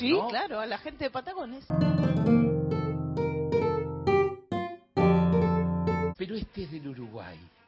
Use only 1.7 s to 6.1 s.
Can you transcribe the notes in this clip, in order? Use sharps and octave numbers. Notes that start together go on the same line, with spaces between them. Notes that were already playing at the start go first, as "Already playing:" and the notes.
Already playing: F2 C3 D#3
D4
D4
C4
A3
A#3
A4
A#4
A#4
A4
G4
F4
F2 D3 G4
A#4
A4
A4